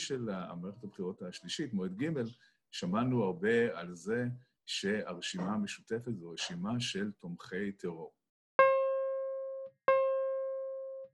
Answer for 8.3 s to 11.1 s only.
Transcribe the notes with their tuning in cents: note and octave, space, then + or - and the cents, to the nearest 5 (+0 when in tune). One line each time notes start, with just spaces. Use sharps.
C5 +40
C5 +35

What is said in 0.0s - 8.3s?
של המערכת הבחירות השלישית, מועד ג', שמענו הרבה על זה שהרשימה המשותפת זו רשימה של תומכי טרור.